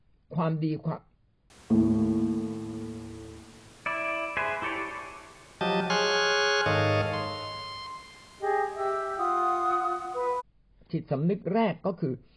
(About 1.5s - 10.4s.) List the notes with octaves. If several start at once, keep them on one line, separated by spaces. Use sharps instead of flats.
D#2 A2
E4 D5
G#4 B4 C5 E5 G#5
E4 G4 A4 C#5 D5
F3 F#3 G4 D#5 A5
G#4 C#5 G#5 C6 F6 F#6
G#2 D#3 A4 C#5 D#5 F5
C6
G4 G#4 D#5
G4 E5 E6
F4 F#5 D#6
B4